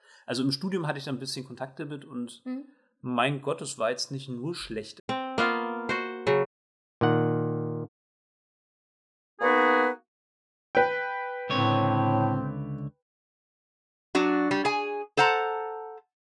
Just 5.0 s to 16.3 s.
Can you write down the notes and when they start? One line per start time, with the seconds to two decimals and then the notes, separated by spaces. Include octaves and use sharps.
5.09 C4
5.38 A#3 B3 F4
5.89 F#4 C5
6.27 C#3 F#3
7.01 A#2 D#3 F#5
9.41 A#3 B3 D#4 F#4 G#4 B4
10.75 B4 G5
11.50 C#2 A2 D3 C4 C#5
14.15 F#3 D4 F#4
14.51 G3
14.65 G#4 G#5
15.17 A4 C5 F#5 A5 A#5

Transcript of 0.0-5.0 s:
Also im Studium hatte ich da ein bisschen Kontakt damit und Hm? Mein Gott, das war jetzt nicht nur schlecht.